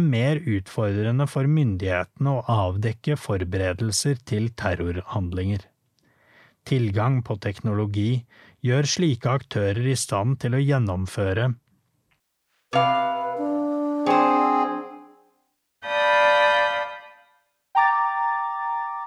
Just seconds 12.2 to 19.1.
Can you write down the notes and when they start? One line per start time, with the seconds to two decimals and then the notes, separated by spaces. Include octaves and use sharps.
12.73 C3 B4 F5
13.38 D4
14.06 F#3 C4 G#4 C5
15.86 D5 F5 A5 B5 D#6 G6
17.75 G5 A#5 D6 A6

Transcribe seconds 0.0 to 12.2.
det mer utfordrende for myndighetene å avdekke forberedelser til terrorhandlinger. Tilgang på teknologi gjør slike aktører i stand til å gjennomføre